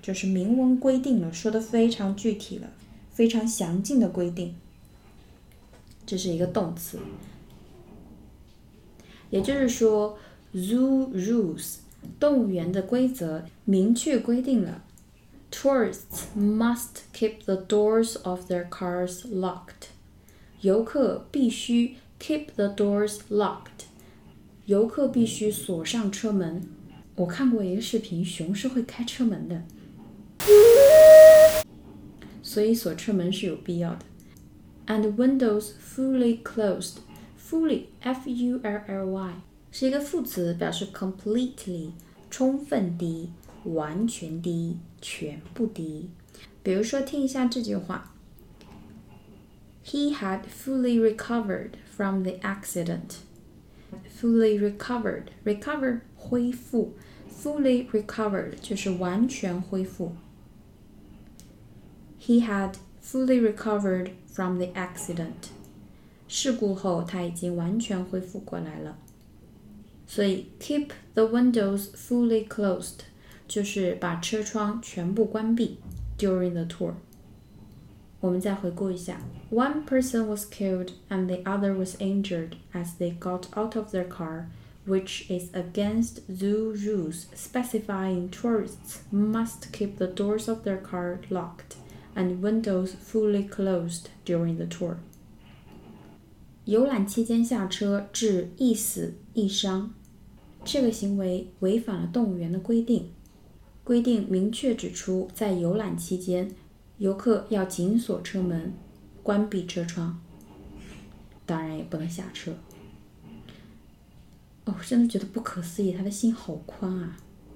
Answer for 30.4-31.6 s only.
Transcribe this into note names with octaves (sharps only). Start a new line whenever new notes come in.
G#4
A#4
C#5
D#5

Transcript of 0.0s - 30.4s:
就是明文规定了，说的非常具体了，非常详尽的规定。这是一个动词，也就是说，zoo rules，动物园的规则明确规定了。Tourists must keep the doors of their cars locked. 游客必须 keep the doors locked. 游客必须锁上车门。我看过一个视频，熊是会开车门的，